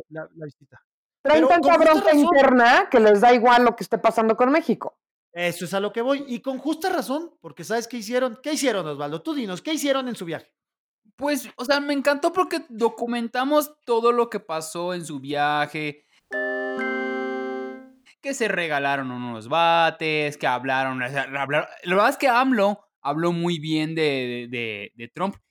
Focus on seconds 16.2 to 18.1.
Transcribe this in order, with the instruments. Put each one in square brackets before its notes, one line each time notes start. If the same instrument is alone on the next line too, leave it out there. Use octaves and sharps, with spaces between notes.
[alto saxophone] C4 [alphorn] G4 [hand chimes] D#5 A6
[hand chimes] A#3 G6 C7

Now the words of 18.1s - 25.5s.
que se regalaron unos bates, que hablaron, o sea, hablaron- La verdad es que AMLO habló muy bien de, de- de Trump.